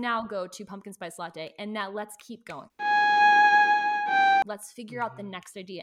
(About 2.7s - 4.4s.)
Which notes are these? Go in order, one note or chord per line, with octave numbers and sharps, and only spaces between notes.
G#5
G5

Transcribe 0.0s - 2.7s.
now go to pumpkin spice latte and now let's keep going.